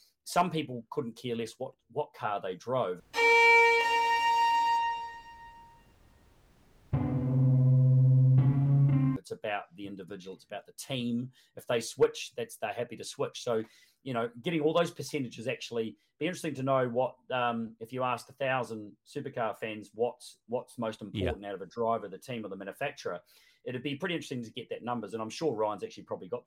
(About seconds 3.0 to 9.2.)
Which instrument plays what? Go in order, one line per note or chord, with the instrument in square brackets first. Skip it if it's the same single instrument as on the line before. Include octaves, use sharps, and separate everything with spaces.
[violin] A#4
A#5
[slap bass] C3 B3 D4
C#3 C4 C#4
C4 D4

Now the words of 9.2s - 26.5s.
It's about the individual. It's about the team. If they switch, that's they're happy to switch. So you know, getting all those percentages actually be interesting to know what um, if you asked a thousand supercar fans what's what's most important out of a driver, the team, or the manufacturer. It'd be pretty interesting to get that numbers, and I'm sure Ryan's actually probably got